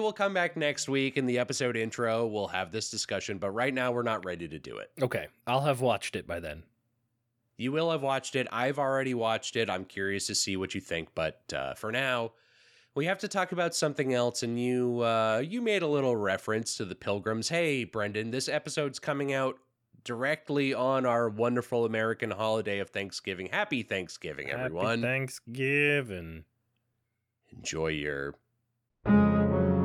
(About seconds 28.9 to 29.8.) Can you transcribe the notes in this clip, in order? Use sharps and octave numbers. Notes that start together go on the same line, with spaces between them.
F2 C#3 G#3
F#3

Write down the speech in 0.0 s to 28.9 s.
we'll come back next week in the episode intro. We'll have this discussion, but right now we're not ready to do it. Okay. I'll have watched it by then. You will have watched it. I've already watched it. I'm curious to see what you think, but uh, for now, we have to talk about something else. And you, uh, you made a little reference to the Pilgrims. Hey, Brendan, this episode's coming out directly on our wonderful American holiday of Thanksgiving. Happy Thanksgiving, everyone! Happy Thanksgiving. Enjoy your